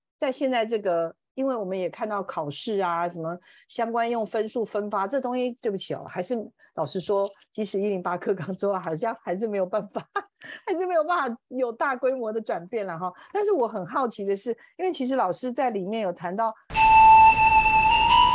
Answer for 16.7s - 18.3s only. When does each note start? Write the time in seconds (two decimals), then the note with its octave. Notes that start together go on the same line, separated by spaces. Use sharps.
16.75 A5
17.89 A#5
18.09 B5